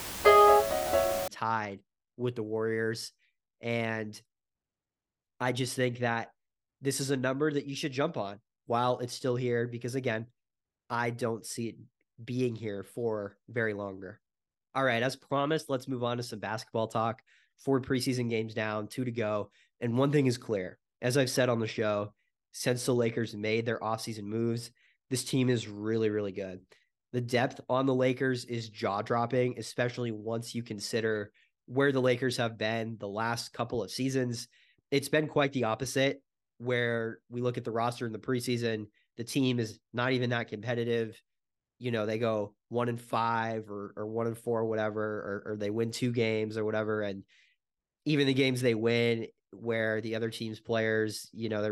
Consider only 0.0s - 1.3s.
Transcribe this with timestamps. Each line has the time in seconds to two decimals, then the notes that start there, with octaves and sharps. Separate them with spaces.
0.24 G#4 C#5 D#5 E5 G#5
0.48 C#5 E5
0.71 D#5 F#5
0.86 F#5
0.93 C#5 E5